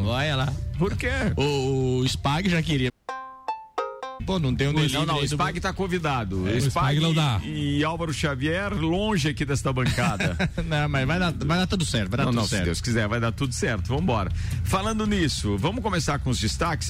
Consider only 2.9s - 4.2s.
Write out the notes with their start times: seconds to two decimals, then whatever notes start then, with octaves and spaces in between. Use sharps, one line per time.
3.09 C4
3.48 A5
3.78 G#4 A#4 C5
4.03 C4